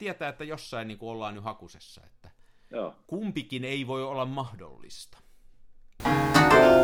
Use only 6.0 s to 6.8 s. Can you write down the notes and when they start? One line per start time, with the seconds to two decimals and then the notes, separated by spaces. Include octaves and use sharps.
6.05 D#2 C#3
6.34 D4 D#4 F#4
6.50 C3 A4 C5 D5
6.63 F4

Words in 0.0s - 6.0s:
tietää, että jossain niin kuin ollaan nyt hakusessa, että Joo. kumpikin ei voi olla mahdollista.